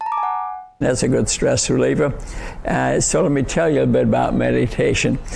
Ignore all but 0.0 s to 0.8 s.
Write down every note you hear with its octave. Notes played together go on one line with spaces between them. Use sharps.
A5
A#5
D6
G#5
F#5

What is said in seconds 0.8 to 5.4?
That's a good stress reliever. Uh, so let me tell you a bit about meditation.